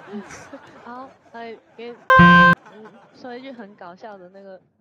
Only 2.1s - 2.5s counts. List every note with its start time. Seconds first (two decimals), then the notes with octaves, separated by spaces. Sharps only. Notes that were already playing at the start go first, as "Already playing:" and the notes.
Already playing: C5
2.19 F3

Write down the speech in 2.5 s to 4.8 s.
嗯说一句很搞笑的那个，